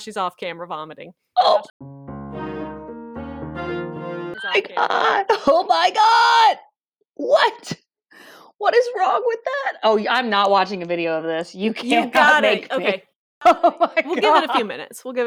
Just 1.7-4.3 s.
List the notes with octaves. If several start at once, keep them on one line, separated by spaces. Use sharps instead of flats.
C#3
C#2
D#3 F#3 D#4
D#4
A#3
D#2 C#4
D#3
F3 F4
A#3
D#3 F3 F4